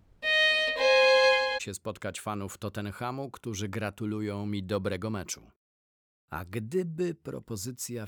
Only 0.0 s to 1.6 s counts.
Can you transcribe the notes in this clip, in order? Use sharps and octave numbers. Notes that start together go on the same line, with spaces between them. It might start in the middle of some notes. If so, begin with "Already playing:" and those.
D#5
C5 G#5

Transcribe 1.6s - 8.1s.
się spotkać fanów Tottenhamu, którzy gratulują mi dobrego meczu. A gdyby propozycja